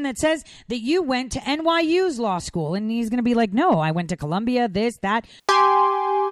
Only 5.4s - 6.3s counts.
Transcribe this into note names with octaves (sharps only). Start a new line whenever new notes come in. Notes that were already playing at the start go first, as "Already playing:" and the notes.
G4 G5 G#5 C6 D6